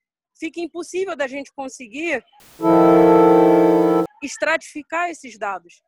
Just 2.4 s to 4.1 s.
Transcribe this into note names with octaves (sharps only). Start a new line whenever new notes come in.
D#3 F3 E4 A4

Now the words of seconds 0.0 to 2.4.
fica impossível da gente conseguir